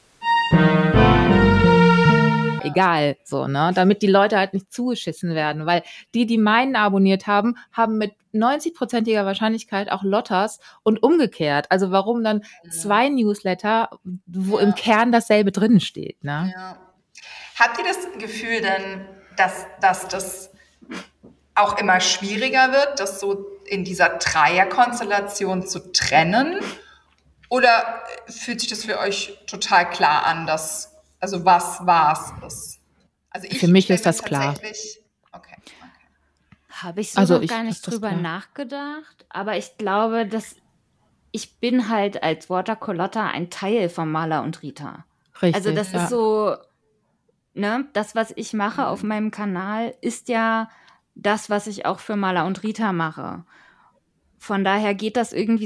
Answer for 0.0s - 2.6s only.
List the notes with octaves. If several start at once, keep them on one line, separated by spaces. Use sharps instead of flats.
A#5
D#3 E3 F#3 D#4
G#1 C3 F3 A3 B3
F#1 G3 A#4
F3
D#3 A3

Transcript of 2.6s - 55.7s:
ja. egal, so, ne? Damit die Leute halt nicht zugeschissen werden, weil die, die meinen abonniert haben, haben mit 90-prozentiger Wahrscheinlichkeit auch Lottas und umgekehrt. Also warum dann ja. zwei Newsletter, wo ja. im Kern dasselbe drin steht, ne? Ja. Habt ihr das Gefühl denn, dass, dass das auch immer schwieriger wird, das so in dieser Dreierkonstellation zu trennen? Oder fühlt sich das für euch total klar an, dass, also was war es Also für mich ist das klar. Okay. Habe ich so also noch gar nicht drüber klar. nachgedacht, aber ich glaube, dass ich bin halt als Watercolotta ein Teil von Maler und Rita. Richtig, also das ja. ist so, ne, das, was ich mache mhm. auf meinem Kanal, ist ja das, was ich auch für Maler und Rita mache. Von daher geht das irgendwie